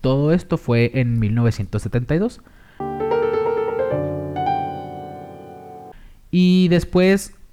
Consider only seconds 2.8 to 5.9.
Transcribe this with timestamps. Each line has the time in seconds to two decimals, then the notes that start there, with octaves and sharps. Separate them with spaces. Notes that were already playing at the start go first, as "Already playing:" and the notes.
Already playing: D#2 D3 G4
3.00 A4
3.11 A#4
3.22 A4
3.33 A4
3.46 A#4
3.57 A4
3.68 A#4
3.79 C5
3.90 F#2 D3 D5
4.36 F#5
4.46 G5